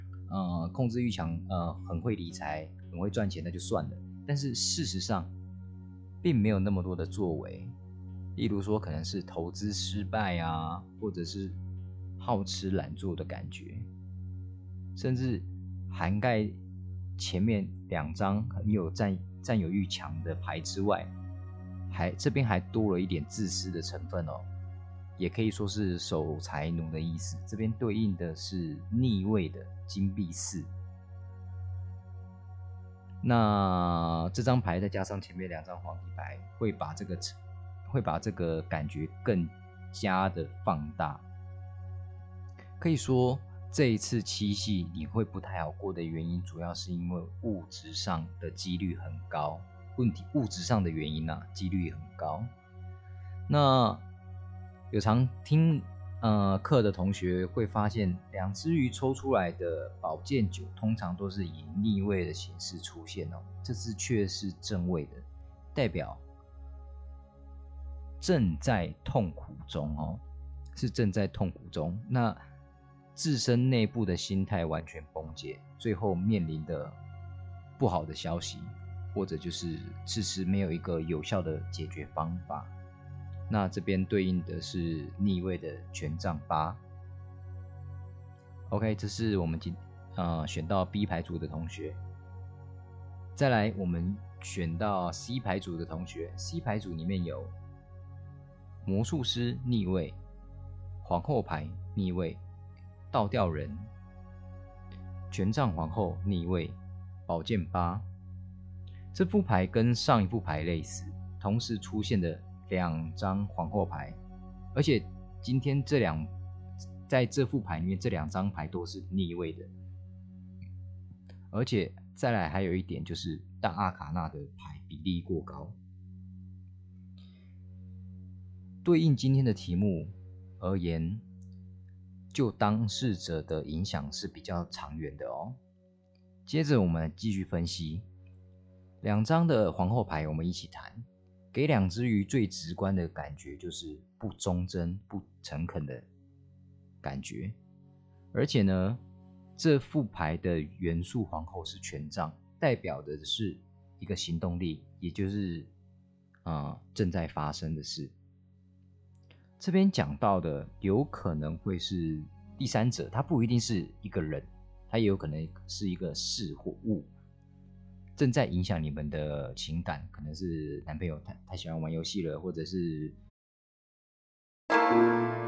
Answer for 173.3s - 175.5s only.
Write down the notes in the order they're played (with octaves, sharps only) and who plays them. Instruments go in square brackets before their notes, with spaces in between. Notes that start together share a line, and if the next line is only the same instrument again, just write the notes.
[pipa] A3 A#3 E4
[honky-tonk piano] A#2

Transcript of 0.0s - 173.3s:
呃控制欲强，呃很会理财，很会赚钱，那就算了。但是事实上，并没有那么多的作为，例如说可能是投资失败啊，或者是好吃懒做的感觉，甚至涵盖。前面两张很有占占有欲强的牌之外，还这边还多了一点自私的成分哦。也可以说是守财奴的意思。这边对应的是逆位的金币四。那这张牌再加上前面两张皇帝牌，会把这个会把这个感觉更加的放大。可以说这一次七夕你会不太好过的原因，主要是因为物质上的几率很高。问题物质上的原因呢，几率很高。那有常听呃课的同学会发现，两只鱼抽出来的宝剑九，通常都是以逆位的形式出现哦。这次却是正位的，代表正在痛苦中哦，是正在痛苦中。那自身内部的心态完全崩解，最后面临的不好的消息，或者就是迟迟没有一个有效的解决方法。那这边对应的是逆位的权杖八。OK，这是我们今 呃选到 B 牌组的同学。再来，我们选到 C 牌组的同学，C 牌组里面有 魔术师逆位、皇后牌逆位。倒吊人、权杖皇后逆位、宝剑八，这副牌跟上一副牌类似，同时出现的两张皇后牌，而且今天这两在这副牌里面这两张牌都是逆位的，而且再来还有一点就是大阿卡纳的牌比例过高，对应今天的题目而言。就当事者的影响是比较长远的哦。接着我们继续分析两张的皇后牌，我们一起谈。给两只鱼最直观的感觉就是不忠贞、不诚恳的感觉。而且呢，这副牌的元素皇后是权杖，代表的是一个行动力，也就是啊正在发生的事。这边讲到的有可能会是第三者，他不一定是一个人，他也有可能是一个事或物，正在影响你们的情感，可能是男朋友太太喜欢玩游戏了，或者是